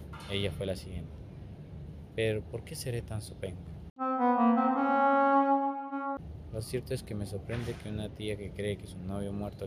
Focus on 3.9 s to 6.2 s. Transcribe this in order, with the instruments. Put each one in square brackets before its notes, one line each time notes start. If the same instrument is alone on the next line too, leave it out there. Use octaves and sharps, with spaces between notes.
[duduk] C4
B3
A#3
C4
C4
C#4
C#4